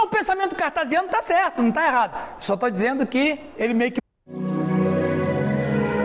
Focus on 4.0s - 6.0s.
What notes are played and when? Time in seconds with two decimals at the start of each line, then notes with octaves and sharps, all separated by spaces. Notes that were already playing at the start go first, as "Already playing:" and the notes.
4.25 F#2 D#3 F#3 B3 C#5
4.65 B4
5.04 D#2 C#3 G#3
5.44 A#4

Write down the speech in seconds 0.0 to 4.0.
o pensamento cartesiano está certo, não está errado. Só estou dizendo que ele meio que